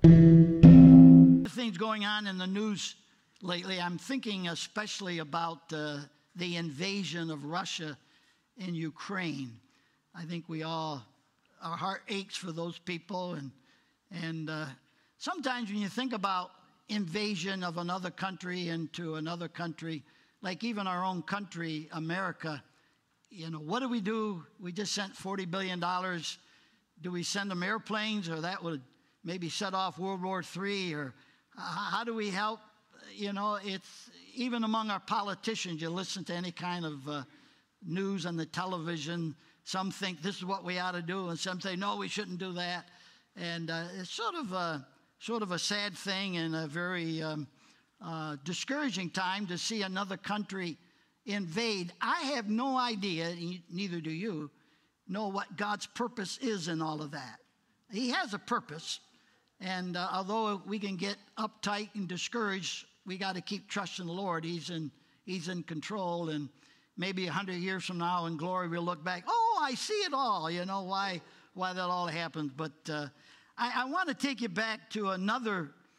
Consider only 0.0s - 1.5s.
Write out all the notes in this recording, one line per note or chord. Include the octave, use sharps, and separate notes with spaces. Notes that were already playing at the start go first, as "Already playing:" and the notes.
E3
E3 C4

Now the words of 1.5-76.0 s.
of things going on in the news lately. I'm thinking especially about uh, the invasion of Russia in Ukraine. I think we all, our heart aches for those people. And, and uh, sometimes when you think about invasion of another country into another country, like even our own country, America, you know, what do we do? We just sent $40 billion. Do we send them airplanes or that would maybe set off World War III, or how do we help? You know, it's even among our politicians, you listen to any kind of uh, news on the television, some think this is what we ought to do, and some say, no, we shouldn't do that. And uh, it's sort of, a, sort of a sad thing and a very um, uh, discouraging time to see another country invade. I have no idea, neither do you, know what God's purpose is in all of that. He has a purpose, and uh, although we can get uptight and discouraged, we got to keep trusting the Lord. He's in, he's in control. And maybe a hundred years from now in glory, we'll look back, oh, I see it all, you know, why, why that all happened. But uh, I, I want to take you back to another